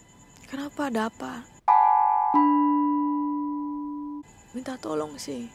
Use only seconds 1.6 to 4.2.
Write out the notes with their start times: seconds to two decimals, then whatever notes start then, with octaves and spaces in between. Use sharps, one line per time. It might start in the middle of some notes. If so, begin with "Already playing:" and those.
1.68 F#5 G#5 A5 B5 D6
2.34 D4 B5